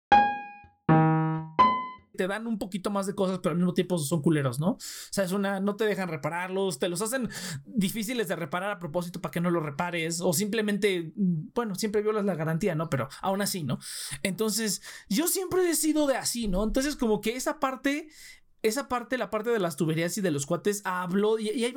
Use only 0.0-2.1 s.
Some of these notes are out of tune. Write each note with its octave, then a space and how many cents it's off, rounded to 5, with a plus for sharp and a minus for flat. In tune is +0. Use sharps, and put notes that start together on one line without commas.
G#5 -25
D#3 +35
B5 +45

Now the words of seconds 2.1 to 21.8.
te dan un poquito más de cosas, pero al mismo tiempo son culeros, ¿no? O sea, es una, no te dejan repararlos, te los hacen difíciles de reparar a propósito para que no los repares, o simplemente, bueno, siempre violas la garantía, ¿no? Pero aún así, ¿no? Entonces, yo siempre he sido de así, ¿no? Entonces, como que esa parte esa parte, la parte de las tuberías y de los cuates, habló y, y hay